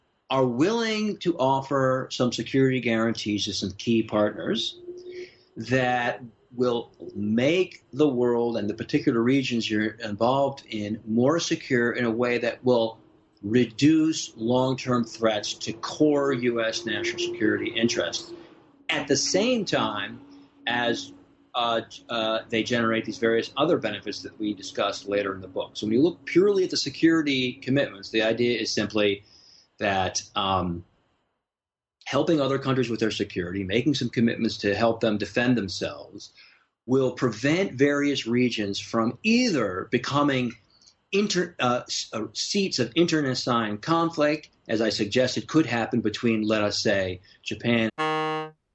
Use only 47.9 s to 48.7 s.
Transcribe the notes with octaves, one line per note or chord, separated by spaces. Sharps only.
D#3